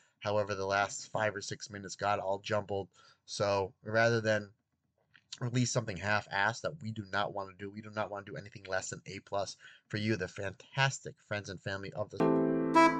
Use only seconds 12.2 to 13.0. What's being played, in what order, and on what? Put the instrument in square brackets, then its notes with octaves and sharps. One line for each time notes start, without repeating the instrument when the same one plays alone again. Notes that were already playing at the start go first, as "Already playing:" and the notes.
Already playing: [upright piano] E3 A3 C4 G4
[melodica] E4